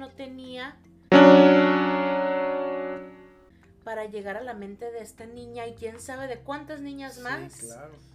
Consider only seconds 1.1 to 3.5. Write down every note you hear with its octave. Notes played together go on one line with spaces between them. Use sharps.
F#3 C#4 D4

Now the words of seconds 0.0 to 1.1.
no tenía